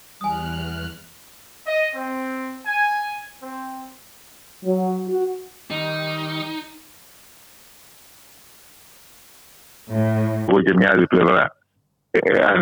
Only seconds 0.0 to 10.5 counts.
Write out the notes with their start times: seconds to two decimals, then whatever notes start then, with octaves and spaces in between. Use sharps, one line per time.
0.21 E2 G3 G#5 D#6 F6 F#6
1.65 D#5
1.95 C4
2.65 G#5
3.41 C4
4.64 F#3
5.08 F#4
5.70 D#3 G3 D#4
9.89 A2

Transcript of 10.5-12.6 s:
εγώ και μια άλλη πλευρά. Ε, αν